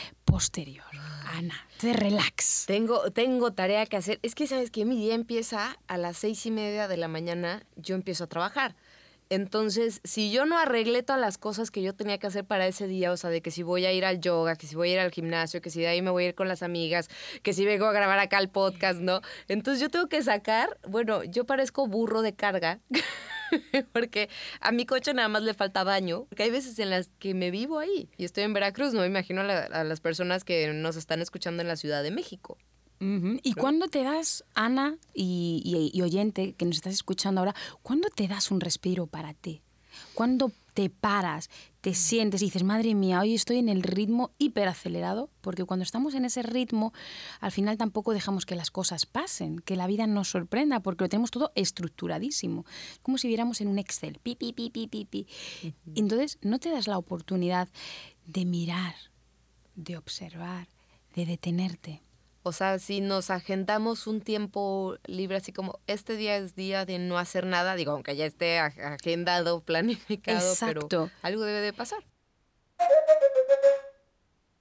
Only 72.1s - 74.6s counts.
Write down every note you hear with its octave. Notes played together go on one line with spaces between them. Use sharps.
F5
C#5
D#5
D#5
C#5
C5
C#5
C#5